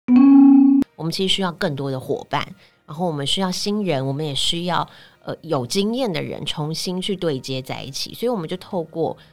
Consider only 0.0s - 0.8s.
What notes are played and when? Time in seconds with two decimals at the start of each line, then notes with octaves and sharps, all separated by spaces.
0.08 B3
0.16 C#4